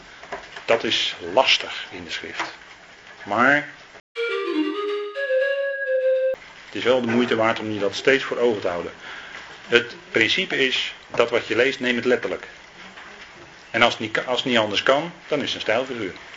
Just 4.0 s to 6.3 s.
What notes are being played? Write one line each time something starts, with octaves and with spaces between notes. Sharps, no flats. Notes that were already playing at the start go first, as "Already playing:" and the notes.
A#4
G4
F4
D#4
G4
G#4
G#4
C#5
C5
C#5
C5
C5
C5